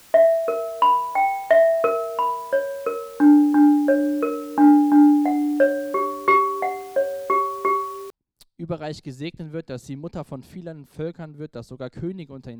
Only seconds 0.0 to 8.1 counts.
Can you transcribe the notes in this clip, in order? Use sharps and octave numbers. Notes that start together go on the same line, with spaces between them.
E5
A#4
B5
G5
E5
A#4
B5
C#5
A#4
D4
D4
C#5
A#4
D4
D4
F#5
C#5
G4
G4
F#5
C#5
G4
G4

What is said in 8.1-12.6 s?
überreich gesegnet wird, dass sie Mutter von vielen Völkern wird, dass sogar Könige unter den